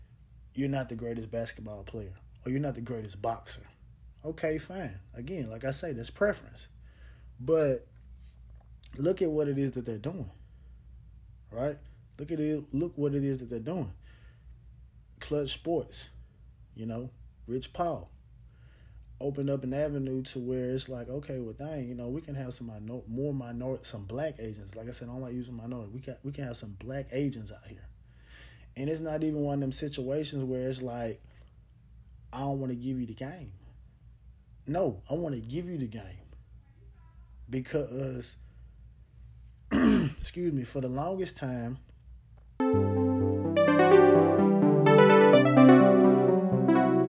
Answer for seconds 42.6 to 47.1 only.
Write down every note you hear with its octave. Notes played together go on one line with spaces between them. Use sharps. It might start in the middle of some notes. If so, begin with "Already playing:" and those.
Already playing: C4 A4
G2
C4
G2
E3
D5
D4 C5
F#4
D4 G4
E3
G3
D3
G3 A4
B4
D4 A4
B4
C3 D5
E5
C4 D5
F#4
G3
G3
F#3
C3
E4
C3 F#4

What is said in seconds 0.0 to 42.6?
you're not the greatest basketball player, or you're not the greatest boxer. Okay, fine. Again, like I say, that's preference. But look at what it is that they're doing. Right? Look at it look what it is that they're doing. Klutch sports, you know, Rich Paul opened up an avenue to where it's like, okay, well, dang, you know, we can have some minor, more minority, some black agents. Like I said, I don't like using minority. We can we can have some black agents out here, and it's not even one of them situations where it's like, I don't want to give you the game. No, I want to give you the game because, excuse me, for the longest time,